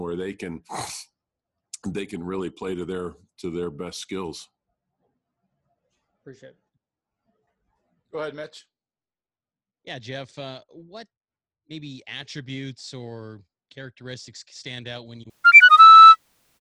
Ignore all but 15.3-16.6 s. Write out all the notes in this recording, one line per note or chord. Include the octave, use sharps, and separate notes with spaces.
F6
D7
F#6
D#6
E6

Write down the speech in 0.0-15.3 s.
where they can they can really play to their to their best skills. Appreciate it. Go ahead, Mitch. Yeah, Jeff. Uh, what maybe attributes or characteristics stand out when you